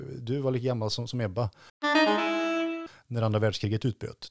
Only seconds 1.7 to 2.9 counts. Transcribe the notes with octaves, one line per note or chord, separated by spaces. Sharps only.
D4
D#4
G#3
E4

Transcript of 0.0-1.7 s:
du var lika gammal som, som Ebba